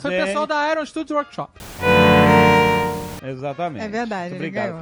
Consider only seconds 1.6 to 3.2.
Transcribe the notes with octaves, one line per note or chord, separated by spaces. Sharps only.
F#2 D3 F3 A3 B4
A#4